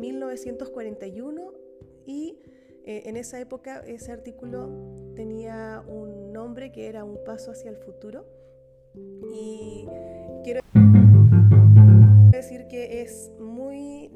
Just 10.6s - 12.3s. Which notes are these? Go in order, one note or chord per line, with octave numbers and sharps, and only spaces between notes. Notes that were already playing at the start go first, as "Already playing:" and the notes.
G#2 F3 G#3
G3 A#3
G#2
D#3
G#2
F3
G#2 D#3
G#2
F3
G#2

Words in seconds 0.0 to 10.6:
1941 y eh, en esa época ese artículo tenía un nombre que era Un paso hacia el futuro. Y quiero